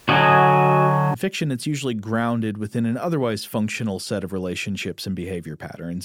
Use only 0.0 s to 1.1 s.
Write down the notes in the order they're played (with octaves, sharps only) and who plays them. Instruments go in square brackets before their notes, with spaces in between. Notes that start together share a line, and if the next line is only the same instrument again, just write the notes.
[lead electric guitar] D3 F#3 [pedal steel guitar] F#4 D#5 G#5